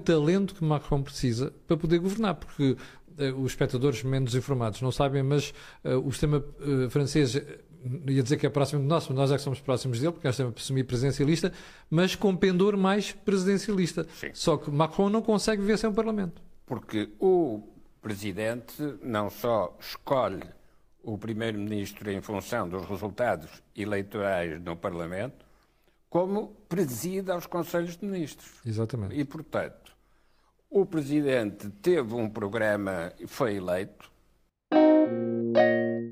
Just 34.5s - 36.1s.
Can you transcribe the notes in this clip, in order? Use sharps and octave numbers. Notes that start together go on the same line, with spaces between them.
C4 D#4 F#4
A#2
C#5 D#5 F#5